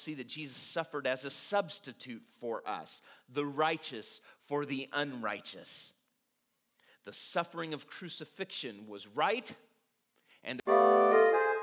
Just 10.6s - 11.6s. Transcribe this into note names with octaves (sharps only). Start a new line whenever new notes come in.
A3 B3 G4 D5 F5
F4 A4 D#5
G#4 C5 G#5